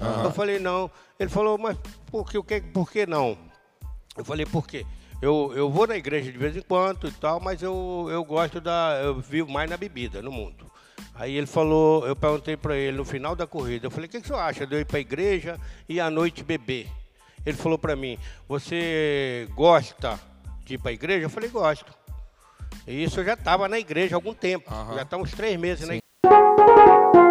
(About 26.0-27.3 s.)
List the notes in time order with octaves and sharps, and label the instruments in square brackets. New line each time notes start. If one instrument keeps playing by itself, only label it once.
[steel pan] F#4
G#4
G#4
A#4
G#4
F#4
F4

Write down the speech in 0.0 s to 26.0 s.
Eu falei, não. Ele falou, mas por que, o que, por que não? Eu falei, por quê? Eu, eu vou na igreja de vez em quando e tal, mas eu, eu gosto da. Eu vivo mais na bebida, no mundo. Aí ele falou, eu perguntei para ele no final da corrida, eu falei, o que, que você acha de eu ir para a igreja e à noite beber? Ele falou para mim, você gosta de ir para a igreja? Eu falei, gosto. E isso eu já estava na igreja há algum tempo. Aham. Já está uns três meses na Sim.